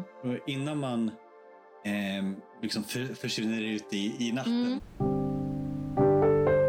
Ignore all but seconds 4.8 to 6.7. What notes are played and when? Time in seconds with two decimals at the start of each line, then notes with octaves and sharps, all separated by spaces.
4.99 G2 D3 G3 C4 G4
5.97 G2 D3 G3 D4 G4
6.22 A4
6.47 C5